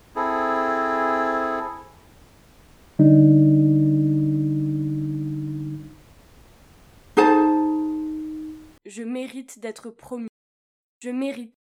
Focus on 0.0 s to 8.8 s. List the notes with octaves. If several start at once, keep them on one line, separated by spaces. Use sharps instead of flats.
C4 E4 G#4 A4
D3 G3 D4 D#4
D#4 G#4 C5 A5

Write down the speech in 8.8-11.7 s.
Je mérite d'être promu. Je mérite.